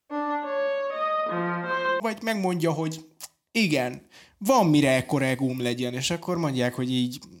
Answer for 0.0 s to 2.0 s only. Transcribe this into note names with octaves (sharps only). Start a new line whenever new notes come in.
D4
C#5
D#5
F3
C5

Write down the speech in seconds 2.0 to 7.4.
vagy megmondja, hogy igen, van mire ekkor egóm legyen, és akkor mondják, hogy így,